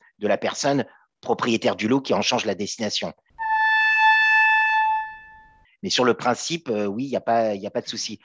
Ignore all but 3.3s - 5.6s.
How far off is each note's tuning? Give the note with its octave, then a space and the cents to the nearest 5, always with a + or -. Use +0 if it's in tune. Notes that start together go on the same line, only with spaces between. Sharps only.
A5 -10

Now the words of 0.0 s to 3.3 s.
de la personne propriétaire du lot qui en change la destination.